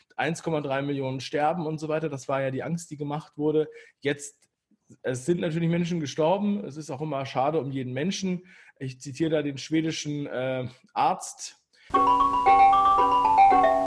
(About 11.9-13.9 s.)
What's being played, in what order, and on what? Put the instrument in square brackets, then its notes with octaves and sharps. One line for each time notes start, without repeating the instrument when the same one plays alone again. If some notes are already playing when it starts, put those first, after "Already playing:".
[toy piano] C#4 G4 B4 C#6
B5
C#6
B5
C#4 G4 B4 G5
G5
D6
D6
C#4 G4 B4 B5
B5
A5
G5
C#4 G4 B4 F#5
E5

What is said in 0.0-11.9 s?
1,3 Millionen sterben und so weiter. Das war ja die Angst, die gemacht wurde. Jetzt, es sind natürlich Menschen gestorben. Es ist auch immer schade um jeden Menschen. Ich zitiere da den schwedischen äh, Arzt,